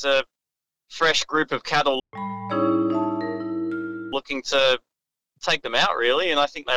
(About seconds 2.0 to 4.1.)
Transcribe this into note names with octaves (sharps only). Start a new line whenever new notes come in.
A2 G3 B5
C#4 D#4 E4 G#4 C#5 D5
D#4 E5 A5
A#4
E4
F6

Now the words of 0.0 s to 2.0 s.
a fresh group of cattle